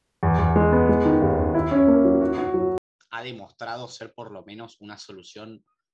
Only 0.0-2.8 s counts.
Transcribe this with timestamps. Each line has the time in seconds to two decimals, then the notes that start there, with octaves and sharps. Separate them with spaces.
0.23 E2
0.39 E2
0.56 G#3
0.72 B3
0.89 G#3
1.05 D#3
1.22 D#2
1.38 D#2
1.54 E4
1.71 C#4
1.88 A#3
2.05 F#3
2.21 F#4
2.38 F#4
2.54 F#3